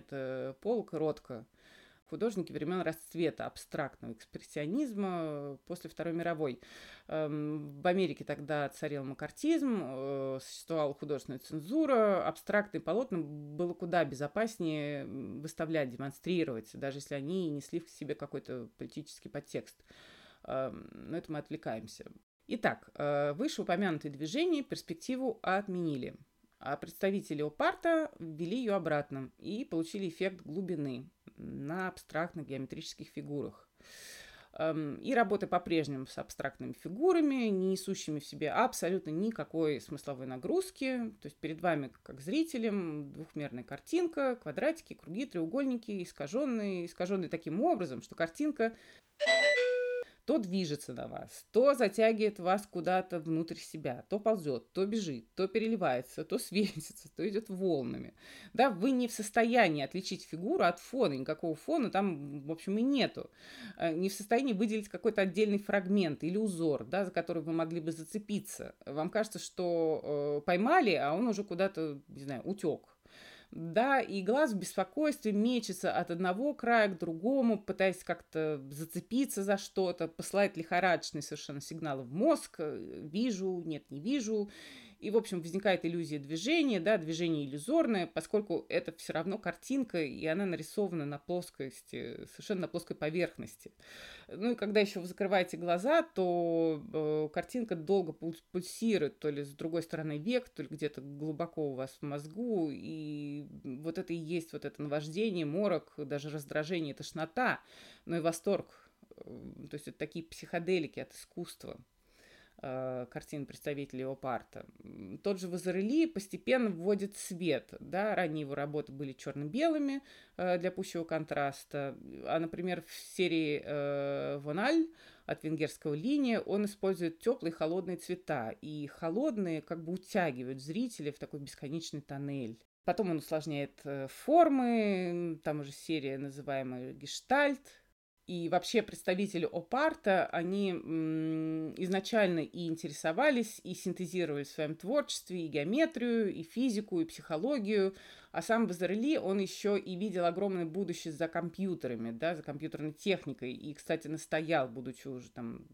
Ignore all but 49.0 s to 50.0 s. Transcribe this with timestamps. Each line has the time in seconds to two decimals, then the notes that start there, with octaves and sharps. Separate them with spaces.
49.20 D5
49.27 E5 B6
49.42 D5
49.56 B4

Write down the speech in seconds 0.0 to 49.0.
это Полк Ротко художники времен расцвета абстрактного экспрессионизма после Второй мировой. Эм, в Америке тогда царил макартизм, э, существовала художественная цензура, абстрактные полотна было куда безопаснее выставлять, демонстрировать, даже если они несли в себе какой-то политический подтекст. Эм, но это мы отвлекаемся. Итак, э, вышеупомянутые движения перспективу отменили. А представители Опарта ввели ее обратно и получили эффект глубины на абстрактных геометрических фигурах. Эм, и работы по-прежнему с абстрактными фигурами, не несущими в себе абсолютно никакой смысловой нагрузки. То есть перед вами, как зрителем, двухмерная картинка, квадратики, круги, треугольники, искаженные, искаженные таким образом, что картинка